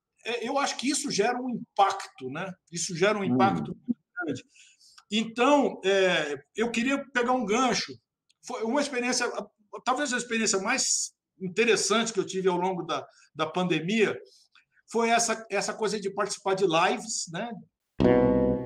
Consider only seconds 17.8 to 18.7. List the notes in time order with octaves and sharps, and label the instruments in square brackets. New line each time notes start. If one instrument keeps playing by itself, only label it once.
[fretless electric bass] C2 B2